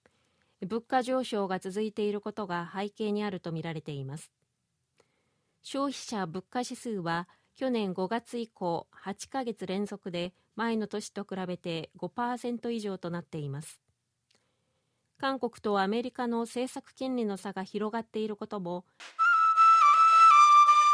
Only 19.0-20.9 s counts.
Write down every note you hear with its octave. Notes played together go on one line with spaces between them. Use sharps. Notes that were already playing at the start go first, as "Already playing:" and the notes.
E6
F6
E6
E6
D6
E6
D6
D6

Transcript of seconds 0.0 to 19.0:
物価上昇が続いていることが背景にあるとみられています。消費者物価指数は去年5月以降8ヶ月連続で前の年と比べて5%以上となっています。韓国とアメリカの政策金利の差が広がっていることも